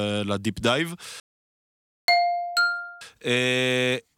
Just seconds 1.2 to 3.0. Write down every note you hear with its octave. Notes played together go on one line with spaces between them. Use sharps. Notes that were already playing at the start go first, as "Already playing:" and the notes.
F5
F6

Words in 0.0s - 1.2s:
אה, ל deep dive.